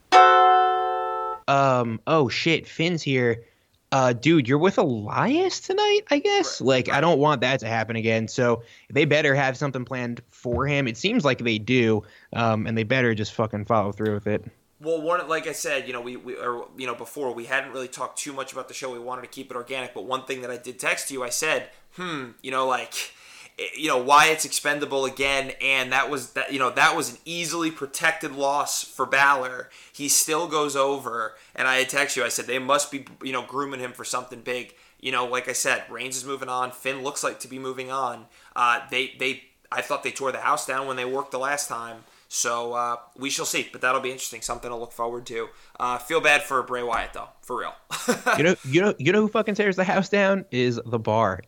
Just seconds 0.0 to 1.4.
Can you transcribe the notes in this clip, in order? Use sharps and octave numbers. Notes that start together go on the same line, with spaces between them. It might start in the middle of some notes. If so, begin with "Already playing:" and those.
F#4 A4 C5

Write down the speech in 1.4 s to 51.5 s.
Um, oh shit, Finn's here. Uh, dude, you're with Elias tonight, I guess. Right, like I don't want that to happen again. So they better have something planned for him. It seems like they do. Um, and they better just fucking follow through with it. Well, one like I said, you know, we, we or you know before we hadn't really talked too much about the show. We wanted to keep it organic, but one thing that I did text you, I said, hmm, you know, like, eh, you know, Wyatt's expendable again, and that was that, you know, that was an easily protected loss for Balor. He still goes over, and I had text you. I said they must be, you know, grooming him for something big. You know, like I said, Reigns is moving on. Finn looks like to be moving on. Uh, they they I thought they tore the house down when they worked the last time. So uh, we shall see, but that'll be interesting. Something to look forward to. Uh, feel bad for Bray Wyatt though, for real. you know, you know, you know who fucking tears the house down is the bar